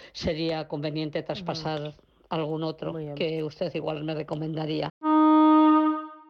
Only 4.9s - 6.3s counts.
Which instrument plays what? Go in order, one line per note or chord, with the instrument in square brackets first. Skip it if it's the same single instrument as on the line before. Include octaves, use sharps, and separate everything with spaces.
[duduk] D#4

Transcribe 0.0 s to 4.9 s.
sería conveniente traspasar algún otro que usted igual me recomendaría.